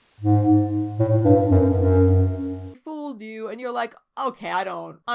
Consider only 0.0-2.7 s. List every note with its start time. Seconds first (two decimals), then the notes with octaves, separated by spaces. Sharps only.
0.20 G#2
0.99 A2
1.24 G2
1.51 F#2
1.78 F#2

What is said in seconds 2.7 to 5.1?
fooled you. And you're like okay i don't i